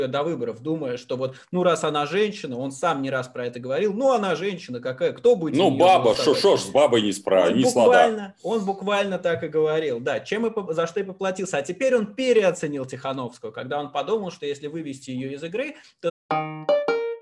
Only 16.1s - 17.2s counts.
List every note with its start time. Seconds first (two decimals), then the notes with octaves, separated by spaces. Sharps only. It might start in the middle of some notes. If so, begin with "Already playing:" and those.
16.31 D#3
16.69 D5
16.88 A#4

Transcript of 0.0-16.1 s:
ее до выборов, думая, что вот, ну, раз она женщина, он сам не раз про это говорил, ну, она женщина, какая, кто будет Ну, баба, что ж с бабой не справа, не буквально, Он буквально так и говорил, да, чем и, за что и поплатился, а теперь он переоценил Тихановскую, когда он подумал, что если вывести ее из игры, то,